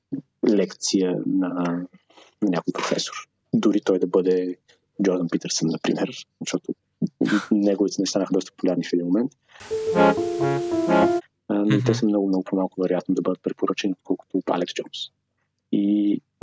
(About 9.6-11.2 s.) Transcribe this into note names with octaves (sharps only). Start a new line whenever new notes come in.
A4
A4
F3 G#3 C#4 G#4
F4
C#3 F4
E4
F3 G#3 C#4
F4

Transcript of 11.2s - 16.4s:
но mm-hmm. те са много, много по-малко вероятно да бъдат препоръчени, отколкото Алекс Джонс. И